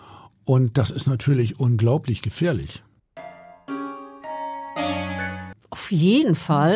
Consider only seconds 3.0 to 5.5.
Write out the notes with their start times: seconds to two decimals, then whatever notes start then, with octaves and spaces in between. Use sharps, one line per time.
3.17 F2 E5 F5
3.68 C#4 G4 G#4
4.24 C#4 D#5 A#5
4.76 F#2 F#3 C#4 D4 D#5 F5
5.19 B4 F#6 A6 C#7